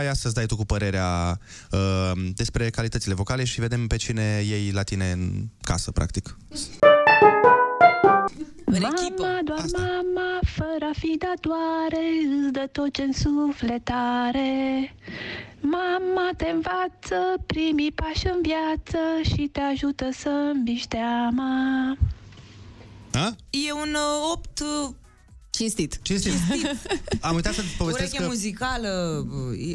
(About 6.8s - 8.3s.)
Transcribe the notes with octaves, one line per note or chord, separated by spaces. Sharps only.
D5
A5
G#4
B4
F5
G4